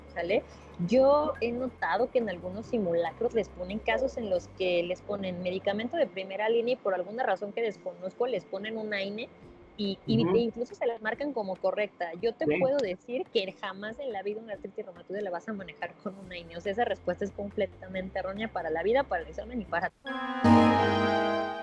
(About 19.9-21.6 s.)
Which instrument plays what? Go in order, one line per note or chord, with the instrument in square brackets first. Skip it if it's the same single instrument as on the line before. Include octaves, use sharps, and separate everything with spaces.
[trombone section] B3 C4 [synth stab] G#6
[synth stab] G2 A#3 [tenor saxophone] D#4 [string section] G#4 A#4 G#5
[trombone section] G#3 [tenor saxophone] E4 [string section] G5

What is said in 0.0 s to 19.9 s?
¿sale? Yo he notado que en algunos simulacros les ponen casos en los que les ponen medicamento de primera línea y por alguna razón que desconozco les ponen un AINE y, incluso se las marcan como correcta. Yo te puedo decir que jamás en la vida una artritis reumatoide la vas a manejar con una INE. O sea, esa respuesta es completamente errónea para la vida, para el examen y para